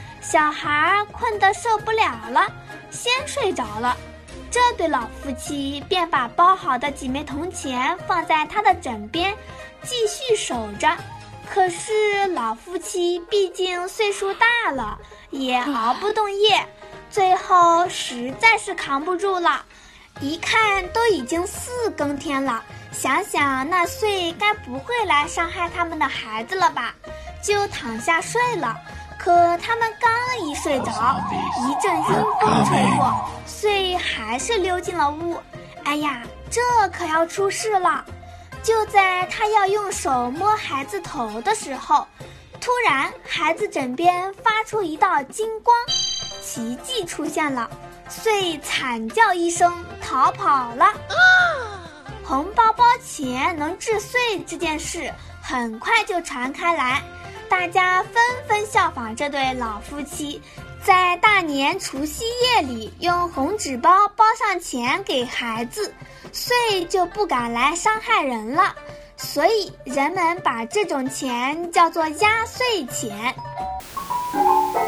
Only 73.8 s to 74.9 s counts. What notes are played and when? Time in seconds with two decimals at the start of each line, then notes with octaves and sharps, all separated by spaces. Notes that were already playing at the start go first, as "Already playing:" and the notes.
73.97 C#6
74.10 B5
74.34 D4 F#4 G#5
74.47 A5 C6
74.74 A4 A#4 F5 G5 A#5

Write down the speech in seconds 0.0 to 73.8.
小孩困得受不了了，先睡着了。这对老夫妻便把包好的几枚铜钱放在他的枕边，继续守着。可是老夫妻毕竟岁数大了，也熬不动夜，最后实在是扛不住了。一看都已经四更天了，想想那岁该不会来伤害他们的孩子了吧，就躺下睡了。可他们刚一睡着，一阵阴风吹过，祟还是溜进了屋。哎呀，这可要出事了！就在他要用手摸孩子头的时候，突然孩子枕边发出一道金光，奇迹出现了，遂惨叫一声逃跑了。红包包钱能治祟这件事很快就传开来。大家纷纷效仿这对老夫妻，在大年除夕夜里用红纸包包上钱给孩子，岁就不敢来伤害人了。所以人们把这种钱叫做压岁钱。